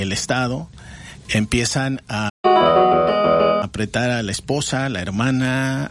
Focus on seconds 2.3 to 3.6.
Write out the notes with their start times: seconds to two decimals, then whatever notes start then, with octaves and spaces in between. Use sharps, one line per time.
2.44 G#3 F#4
2.56 E4
2.61 E2
2.66 D#5
2.76 F#3
2.92 E2
3.07 G#3 D#5
3.24 E2
3.40 G#3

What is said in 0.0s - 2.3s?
el Estado empiezan a